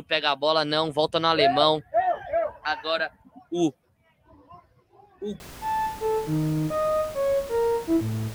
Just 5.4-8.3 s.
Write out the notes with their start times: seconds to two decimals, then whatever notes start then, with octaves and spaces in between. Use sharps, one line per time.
5.61 A5
6.01 A4
6.27 D#3
6.70 D#5
7.15 C#5
7.49 A#4
7.87 E4
8.01 A2